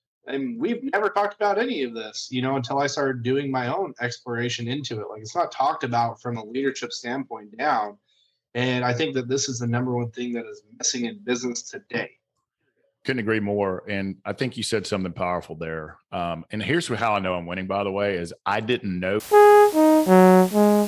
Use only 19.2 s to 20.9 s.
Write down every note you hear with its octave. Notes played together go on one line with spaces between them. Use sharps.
G#4
D#4
F#3
G#3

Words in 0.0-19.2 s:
and we've never talked about any of this, you know, until I started doing my own exploration into it. Like it's not talked about from a leadership standpoint down. And I think that this is the number one thing that is missing in business today. Couldn't agree more. And I think you said something powerful there. Um, and here's how I know I'm winning, by the way, is I didn't know